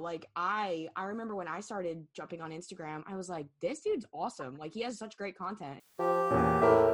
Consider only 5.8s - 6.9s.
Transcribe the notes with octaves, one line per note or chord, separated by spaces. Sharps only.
F3 G4
E2 A#2 C#4
A2 A#4 B4 E5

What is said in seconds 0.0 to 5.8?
Like I I remember when I started jumping on Instagram, I was like, this dude's awesome. Like he has such great content